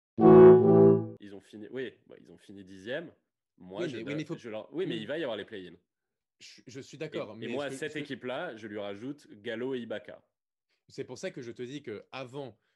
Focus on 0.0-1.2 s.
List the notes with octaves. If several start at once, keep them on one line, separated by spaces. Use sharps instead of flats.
A2 E3 F#4
A2 E3 G4